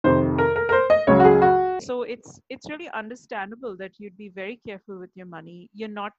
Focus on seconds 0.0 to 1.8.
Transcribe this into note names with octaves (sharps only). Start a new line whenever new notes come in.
F2 C3 D#3 C5
A#4
A#4
A#4
C5
D#5
C#2 C#3 F#3 C#5
F#4
G#4
F#4